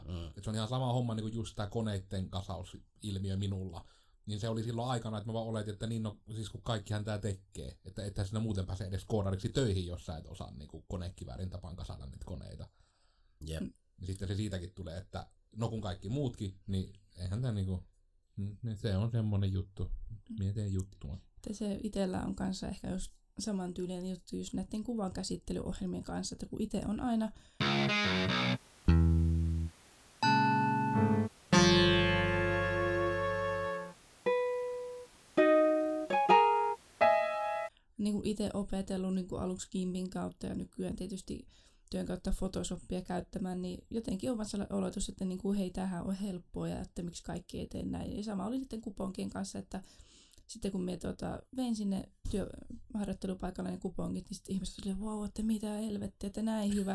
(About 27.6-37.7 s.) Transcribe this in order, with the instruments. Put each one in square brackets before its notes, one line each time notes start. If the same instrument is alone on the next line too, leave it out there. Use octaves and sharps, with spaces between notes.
[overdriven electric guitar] C#2
G#3
F#2
B1
[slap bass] E2
[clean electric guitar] A#2 C#3 G#3 [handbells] A5 F#6
[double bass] G#2 A3
[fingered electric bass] G1 D#3 G3 [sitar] F3 [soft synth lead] F4 [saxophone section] A4 C#5
[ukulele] B4
D#4 F#4 D#5
C#5 G#5
G#4 A#4 G#5 A#5
[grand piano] D#5 E5 G#5